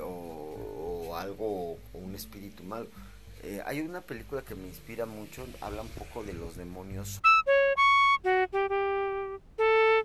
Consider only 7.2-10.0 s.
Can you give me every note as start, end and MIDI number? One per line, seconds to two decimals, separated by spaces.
7.24 7.40 88
7.47 7.73 73
7.77 8.15 85
8.24 8.44 66
8.53 8.69 67
8.69 9.35 67
9.58 9.99 69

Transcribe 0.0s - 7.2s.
eh, o, algo o un espíritu malo. Eh, hay una película que me inspira mucho, habla un poco de los demonios